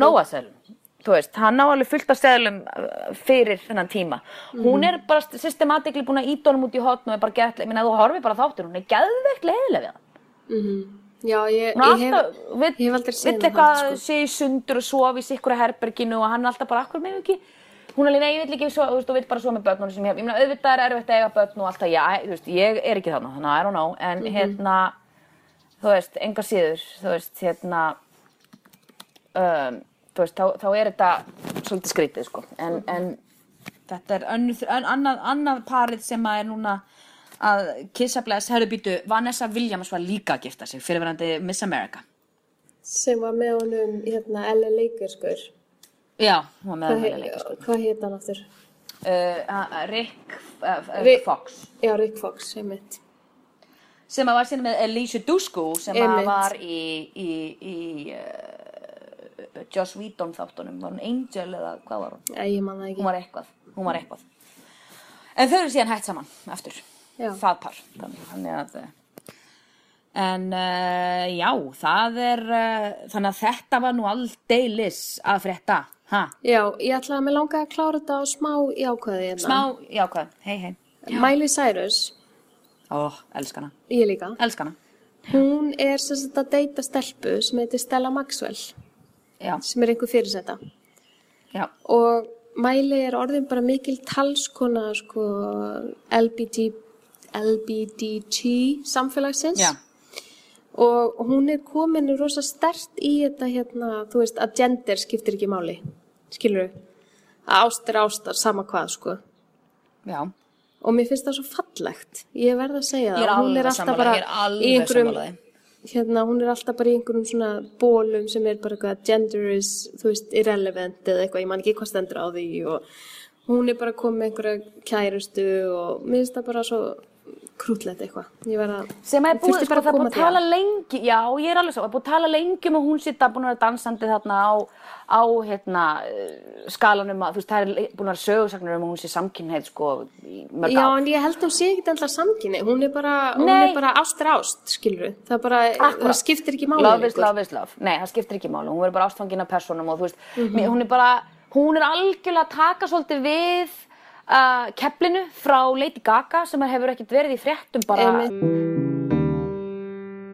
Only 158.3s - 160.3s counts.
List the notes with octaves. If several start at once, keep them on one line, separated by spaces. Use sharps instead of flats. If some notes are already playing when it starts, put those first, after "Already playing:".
Already playing: G3
E3
C#3
D#2 G3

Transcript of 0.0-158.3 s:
nóa seðlum þú veist, hann á alveg fullt af seðlum uh, fyrir þennan tíma. Hún er bara systematikli búin að íta honum út í hotn og er bara gett, ég minna þú horfir bara á þáttur hún er geðveikt leiðilega við hann. Já, ég, hún er ég alltaf, hef, vill, ég hef aldrei vill það eitthvað sko. sé í sundur og sofa í sikkura herberginu og hann er alltaf bara, akkur með ekki hún alveg, nei, ég vill ekki, svo, þú veist, og vill bara svo með börnunum sem ég hef, ég meina, auðvitað er erfitt að eiga börn og alltaf, já, þú veist, ég er ekki þarna þannig að I don't know, en Mhm. hérna þú veist, enga síður þú veist, hérna um, þú veist, þá, þá er þetta svolítið skrítið, sko en, en þetta er önnur, ön, annað, annað parið sem að er núna að kissa bless, herru býtu, Vanessa Williams var líka að gifta sig, fyrirverandi Miss America Sem var með honum, hérna, L.A. Lakers, gaur. Já, hann he, leika sko. hvað heit hann aftur? uh, Rick, uh, uh, Rick- Fox Já, Rick Fox, einmitt. sem að var síðan með Alicia Dusko sem að var í, í, í uh, Joss Whedon þáttunum var hún Angel eða hvað var hún? Já, ég man það ekki. Hún var eitthvað, hún var eitthvað en þau eru síðan hætt saman aftur Já. það par þannig, að uh, en uh, já, það er uh, þannig að þetta var nú aldeilis að frétta ha? Já, ég ætlaði að mig langa að klára þetta á smá jákvæði hérna. smá, jákvæð, hei hei. Miley Cyrus, ó, elskana, ég líka, elskana hún er sem sagt að deyta stelpu sem heitir Stella Maxwell, já, sem er einhver fyrirsetta. já, Og Miley er orðin bara mikil talskona, sko, LBT, LBDT samfélagsins. já Og hún er komin rosa stert í þetta hérna, þú veist, að gender skiptir ekki máli, skilur Að ást er ástar, sama hvað, sko. já, Og mér finnst það svo fallegt. Ég verð að segja það. Er Hún alveg alltaf bara er í einhverjum-. Hérna, hún er alltaf bara í einhverjum svona bólum sem er bara eitthvað gender is, þú veist, irrelevant eða eitthvað, ég man ekki hvað stendur á því og hún er bara komið með einhverja kærustu og mér finnst það bara svo krútlegt eitthvað. Ég verð að... sem er búið, bara það búið að tala lengi já, ég er alveg svo, er búið að tala lengi um að hún sitta búin að vera dansandi þarna á, á hérna, eh, skalanum að, þú veist, það er búin að vera sögursagnur um að hún sé samkynneið, sko, Já, ár. en ég held að hún sé ekki alltaf samkynni. Hún er bara, hún er bara ást er ást, skilur Það bara, Akkúrat. það skiptir ekki máli. Love is love is love. Nei, það skiptir ekki máli. Hún verður bara ástfangin af personum og þú veist, Mhm. mér- hún er bara, hún er algjörlega að taka svolítið við uh, keflinu frá Lady Gaga sem hefur ekkert verið í fréttum bara